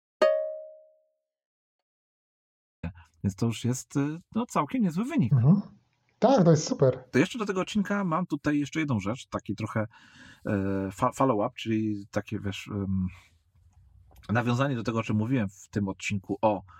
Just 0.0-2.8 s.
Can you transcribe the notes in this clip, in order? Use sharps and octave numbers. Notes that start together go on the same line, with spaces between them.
C#5 D#5